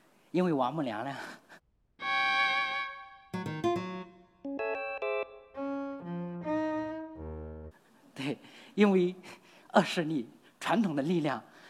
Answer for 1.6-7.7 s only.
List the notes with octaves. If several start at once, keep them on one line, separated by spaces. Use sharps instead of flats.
C#5 G5
F#3
D#3
F4
F#3
C#4
A4 C#5 E5 G#5 E6
C#5 G5 E6
G#4 C5 E5 D6 E6
C#4
F3
D#4
D#2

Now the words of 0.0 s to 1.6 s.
因为王母娘娘，